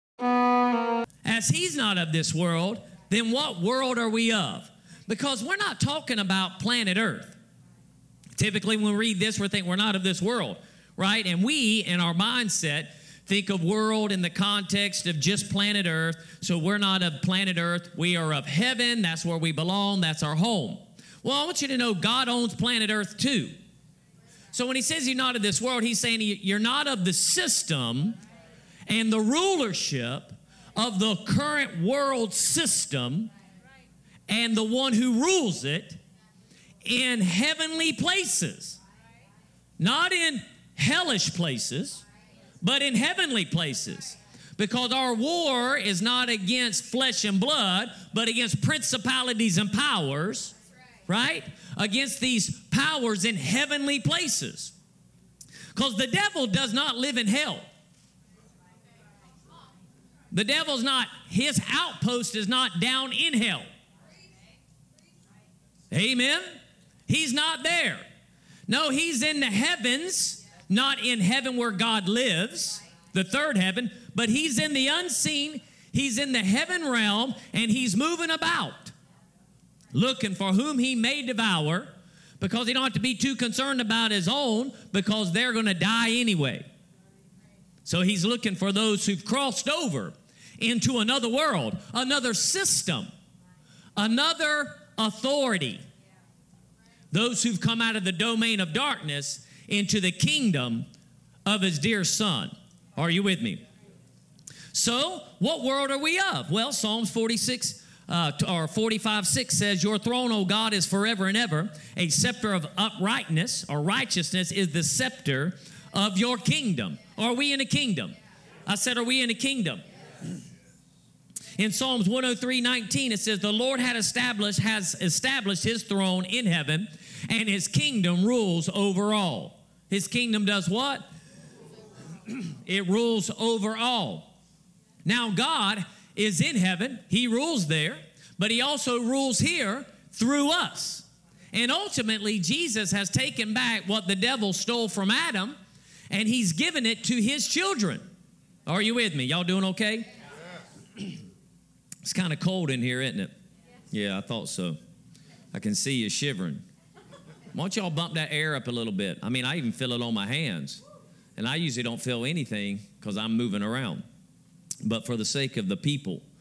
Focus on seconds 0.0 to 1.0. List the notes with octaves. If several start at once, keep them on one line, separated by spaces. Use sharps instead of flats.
B3
A#3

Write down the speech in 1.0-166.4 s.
as He's not of this world, then what world are we of? Because we're not talking about planet Earth. Typically, when we read this, we think we're not of this world, right? And we, in our mindset, think of world in the context of just planet Earth. So we're not of planet Earth. We are of heaven. That's where we belong. That's our home. Well, I want you to know God owns planet Earth too. So when he says you're not of this world, he's saying you're not of the system and the rulership of the current world system and the one who rules it in heavenly places. Not in hellish places, but in heavenly places. Because our war is not against flesh and blood, but against principalities and powers, right? Against these powers in heavenly places. Because the devil does not live in hell. The devil's not, his outpost is not down in hell. Amen? He's not there. No, he's in the heavens, not in heaven where God lives, the third heaven, but he's in the unseen, he's in the heaven realm, and he's moving about, looking for whom he may devour, because he don't have to be too concerned about his own, because they're going to die anyway. So he's looking for those who've crossed over into another world, another system, another authority. Those who've come out of the domain of darkness into the kingdom of his dear son. Are you with me? So, what world are we of? Well, Psalms 46 uh, or 45 6 says, Your throne, O God, is forever and ever. A scepter of uprightness or righteousness is the scepter of your kingdom. Are we in a kingdom? I said, Are we in a kingdom? In Psalms 103 19, it says, The Lord had established, has established his throne in heaven, and his kingdom rules over all. His kingdom does what? it rules over all. Now, God is in heaven, he rules there, but he also rules here through us. And ultimately, Jesus has taken back what the devil stole from Adam and he's given it to his children. Are you with me? Y'all doing okay? it's kind of cold in here, isn't it? Yeah, I thought so. I can see you shivering. Why don't y'all bump that air up a little bit? I mean, I even feel it on my hands. And I usually don't feel anything because I'm moving around. But for the sake of the people,